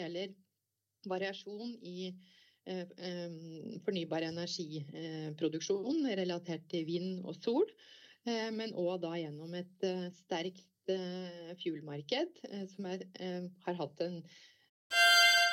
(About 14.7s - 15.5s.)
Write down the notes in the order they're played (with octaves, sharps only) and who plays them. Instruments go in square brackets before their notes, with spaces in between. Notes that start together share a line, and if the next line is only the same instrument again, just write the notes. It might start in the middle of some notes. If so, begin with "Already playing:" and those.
[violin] F5 G6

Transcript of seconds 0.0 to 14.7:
gjelder variasjon i fornybar energiproduksjon relatert til vind og sol, men òg da gjennom et sterkt fuelmarked som har hatt en